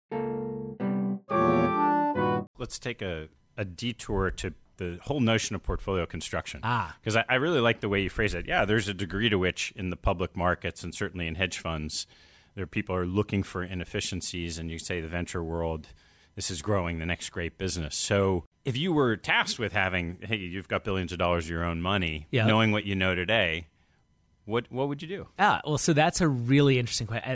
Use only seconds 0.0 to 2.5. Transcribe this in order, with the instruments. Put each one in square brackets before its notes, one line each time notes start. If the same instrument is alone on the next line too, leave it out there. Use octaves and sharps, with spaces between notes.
[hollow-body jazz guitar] C#2 A#3 A4
C3 G3 B3
[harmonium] E2 A#2 C#5 [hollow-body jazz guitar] F3 G#3 [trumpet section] G4 A4 D6
[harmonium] D4
[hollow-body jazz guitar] G2 A#2 D#3 [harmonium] F#4 [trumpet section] B4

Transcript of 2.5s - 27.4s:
Let's take a a detour to the whole notion of portfolio construction. Ah. Because I, I, really like the way you phrase it. Yeah, there's a degree to which in the public markets and certainly in hedge funds, there are people are looking for inefficiencies, and you say the venture world, this is growing the next great business. So if you were tasked with having, hey, you've got billions of dollars of your own money, yeah. knowing what you know today, what what would you do? Ah, well, so that's a really interesting question.